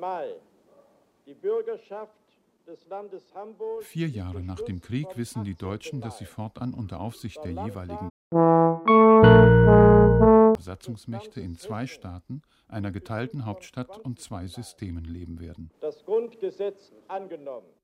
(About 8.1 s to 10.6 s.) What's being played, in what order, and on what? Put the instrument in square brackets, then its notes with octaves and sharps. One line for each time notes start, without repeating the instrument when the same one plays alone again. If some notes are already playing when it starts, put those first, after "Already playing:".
[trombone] E3
[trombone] A3 [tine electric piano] C#6
[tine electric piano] A#1 A#4 F#6
[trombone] G#3
A3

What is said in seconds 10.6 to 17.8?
Besatzungsmächte in zwei Staaten, einer geteilten Hauptstadt und zwei Systemen leben werden. Das Grundgesetz angenommen.